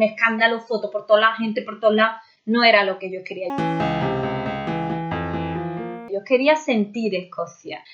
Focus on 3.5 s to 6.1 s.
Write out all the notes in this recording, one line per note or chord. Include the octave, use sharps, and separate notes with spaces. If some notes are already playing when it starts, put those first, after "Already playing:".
Already playing: C#4
E3
C#2
C3
C#2
C#2
E3
E3
F2
E3
F3
A#3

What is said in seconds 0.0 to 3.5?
escándalo, foto por toda la gente por todos lados, no era lo que yo quería.